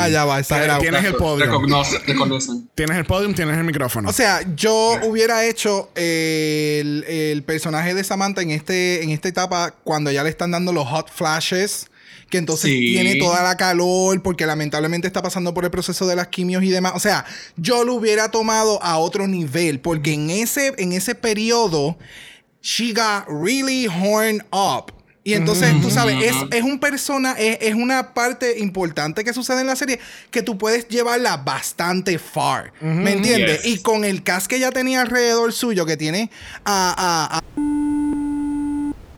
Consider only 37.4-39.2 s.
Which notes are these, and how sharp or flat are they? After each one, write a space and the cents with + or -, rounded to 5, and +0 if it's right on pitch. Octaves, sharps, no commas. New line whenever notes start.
D4 +0
D4 -20